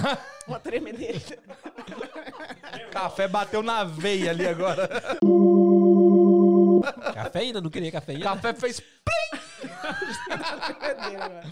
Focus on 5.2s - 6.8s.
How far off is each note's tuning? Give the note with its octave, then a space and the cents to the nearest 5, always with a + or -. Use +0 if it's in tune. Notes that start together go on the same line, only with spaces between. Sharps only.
G3 +0 F4 -10